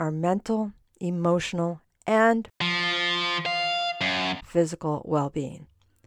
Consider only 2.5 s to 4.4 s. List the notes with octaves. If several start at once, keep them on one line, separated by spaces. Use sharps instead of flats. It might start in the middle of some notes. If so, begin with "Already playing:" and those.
F3
F5
F#2